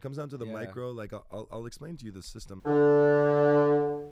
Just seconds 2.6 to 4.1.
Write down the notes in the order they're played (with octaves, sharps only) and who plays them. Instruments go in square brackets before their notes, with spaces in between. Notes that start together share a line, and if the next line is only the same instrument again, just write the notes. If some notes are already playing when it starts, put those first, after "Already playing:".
[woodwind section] D3